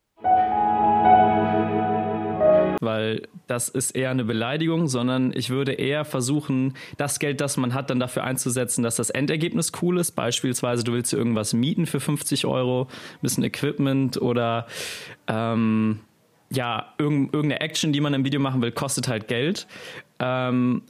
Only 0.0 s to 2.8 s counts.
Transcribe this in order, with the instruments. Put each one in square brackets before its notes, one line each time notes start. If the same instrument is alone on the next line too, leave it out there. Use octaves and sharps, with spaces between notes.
[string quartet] G#2 E3 A3 E4 G#4 [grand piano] F#5
[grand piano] G#5
G#5
F#5
[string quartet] D#2 D#3 F#3 C#4 G#4 [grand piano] D#5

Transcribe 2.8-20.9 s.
weil das ist eher eine Beleidigung, sondern ich würde eher versuchen, das Geld, das man hat, dann dafür einzusetzen, dass das Endergebnis cool ist. Beispielsweise, du willst irgendwas mieten für 50 Euro, ein bisschen Equipment oder ähm, ja, irgendeine Action, die man im Video machen will, kostet halt Geld. Ähm,